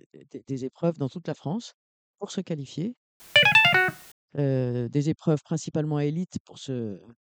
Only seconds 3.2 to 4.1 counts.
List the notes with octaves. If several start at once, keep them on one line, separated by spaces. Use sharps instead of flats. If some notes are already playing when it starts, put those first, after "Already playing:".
D5
G#5
A5
F5
F#4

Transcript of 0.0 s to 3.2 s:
des épreuves dans toute la France pour se qualifier.